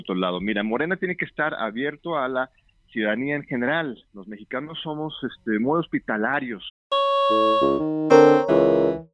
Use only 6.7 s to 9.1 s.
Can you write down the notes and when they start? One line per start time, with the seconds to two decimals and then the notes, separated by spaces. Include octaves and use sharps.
6.93 C#5
7.30 A2
7.61 C#2
7.79 D#3
8.11 D3 C4 A#4 C#5
8.49 C#2 E3